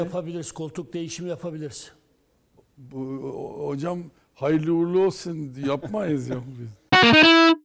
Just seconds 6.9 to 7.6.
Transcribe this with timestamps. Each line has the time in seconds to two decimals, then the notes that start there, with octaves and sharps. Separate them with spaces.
6.93 F#4
7.03 A#3
7.13 D#4
7.23 E4